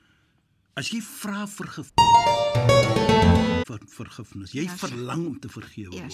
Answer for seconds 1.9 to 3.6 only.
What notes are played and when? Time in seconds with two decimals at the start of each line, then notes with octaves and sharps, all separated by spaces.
1.98 A#5
2.14 F5
2.27 D5
2.55 B2
2.69 C#5
2.83 A2
2.96 A3
3.09 A3
3.22 F2
3.35 B3